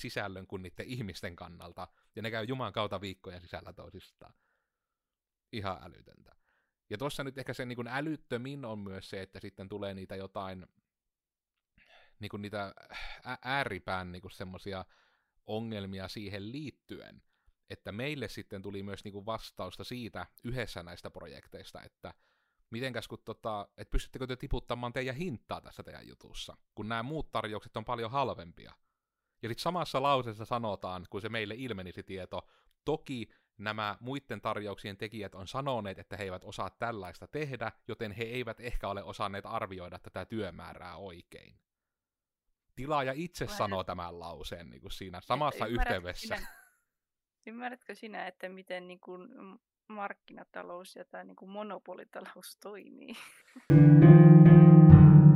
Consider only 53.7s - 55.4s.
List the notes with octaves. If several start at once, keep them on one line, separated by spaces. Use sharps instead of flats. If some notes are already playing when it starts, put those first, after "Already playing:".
Already playing: D3 E3
D#3 F3
D#3 F3
F#2 D3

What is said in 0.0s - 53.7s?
sisällön kuin niiden ihmisten kannalta. Ja ne käy Juman kautta viikkojen sisällä toisistaan. Ihan älytöntä. Ja tuossa nyt ehkä se niin älyttömin on myös se, että sitten tulee niitä jotain niin kuin niitä ääripään niin semmoisia ongelmia siihen liittyen, että meille sitten tuli myös niin kuin vastausta siitä yhdessä näistä projekteista, että mitenkäs kun tota, että pystyttekö te tiputtamaan teidän hintaa tässä teidän jutussa, kun nämä muut tarjoukset on paljon halvempia. Ja sitten samassa lauseessa sanotaan, kun se meille ilmeni se tieto, toki nämä muiden tarjouksien tekijät on sanoneet, että he eivät osaa tällaista tehdä, joten he eivät ehkä ole osanneet arvioida tätä työmäärää oikein tilaaja itse Vai sanoo tämän lauseen niin kuin siinä samassa yhteydessä. Sinä, ymmärrätkö sinä, että miten niin kuin markkinatalous ja tämä niin kuin monopolitalous toimii?